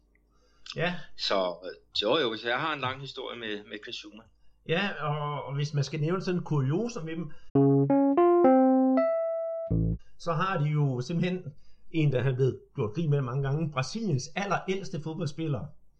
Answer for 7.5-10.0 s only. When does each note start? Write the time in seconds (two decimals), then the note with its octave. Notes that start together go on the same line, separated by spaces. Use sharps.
7.55 C#3
7.90 C#4
8.17 F4
8.44 C4
8.97 E5
9.71 A1